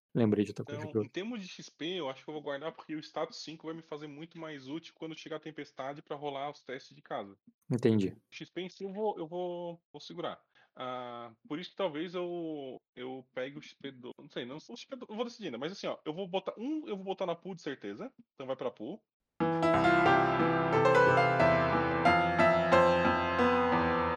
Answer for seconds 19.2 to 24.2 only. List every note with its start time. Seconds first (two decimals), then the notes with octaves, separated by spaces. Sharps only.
19.40 E3
19.62 E4
19.74 C2
19.84 F4
20.06 C3 G4
20.40 E3
20.73 C3 A4
20.85 C5
20.95 B4
21.07 C3
21.17 F5
21.40 E2 E5
21.73 E3
22.05 F2 F5
22.39 F2 E5
22.72 F2 C5
23.05 F2
23.39 B3
23.72 E2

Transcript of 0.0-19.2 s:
Lembrei de outra coisa Então, em termos de XP, eu acho que eu vou guardar porque o status 5 vai me fazer muito mais útil quando chegar a tempestade pra rolar os testes de casa. Entendi. XP em si eu vou, eu vou, vou segurar. Ah, por isso que talvez eu, eu pegue o XP do. Não sei, não, o XP do, eu vou decidir ainda, mas assim, ó, eu vou botar. Um eu vou botar na pool de certeza. Então vai pra pool.